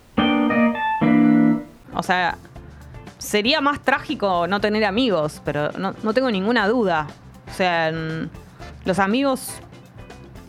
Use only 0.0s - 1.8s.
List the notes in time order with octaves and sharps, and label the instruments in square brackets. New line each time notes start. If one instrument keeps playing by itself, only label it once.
[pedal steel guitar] A#3 B3 D4 D5 G5
A#3 D5 D#5
A5
E3 A#3 D4 B4